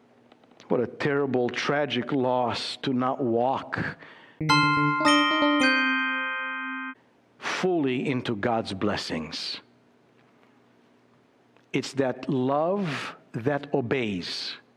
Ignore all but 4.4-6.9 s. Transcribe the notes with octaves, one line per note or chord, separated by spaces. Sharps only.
D#3
D3 A5 C6 F6 C7
D3
D3
D#4
D4 A5 D#6 A#6 D7 G7
D#4
D4
C4 G6 C7 D#7 G7